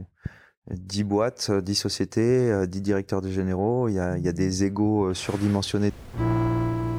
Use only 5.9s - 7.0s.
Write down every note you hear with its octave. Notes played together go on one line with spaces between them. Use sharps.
A#1 E4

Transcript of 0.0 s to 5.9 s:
10 boîtes, 10 sociétés, 10 directeurs de généraux, il y a, des égaux euh, surdimensionnés